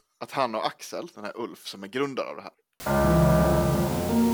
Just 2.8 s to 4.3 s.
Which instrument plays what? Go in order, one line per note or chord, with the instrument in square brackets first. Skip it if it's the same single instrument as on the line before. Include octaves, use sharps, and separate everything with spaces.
[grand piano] C#2
E3
C#2
F2
F2
F2
B2
A#3